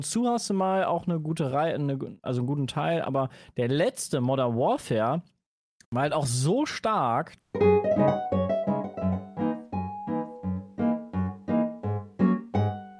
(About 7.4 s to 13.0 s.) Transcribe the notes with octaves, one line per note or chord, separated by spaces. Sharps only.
A#4
F#2 G#4
D#5
E5
C#3 G#3 D#4 D#5
F#5
F#2 C#5
E5
C#3 G#3 D#4 E5
F#5
F#2 E5
F#5
E3 A#3 D#4
F#2 G#5
E3 A#3 D#4
F#2
E3 A#3 D#4
F#2
E3 A#3 D#4
G#2
F#3 A#3 C#4
G#2 F#5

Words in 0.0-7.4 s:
zu hast du mal auch eine gute Reihe, eine, also einen guten Teil, aber der letzte Modern Warfare war halt auch so stark,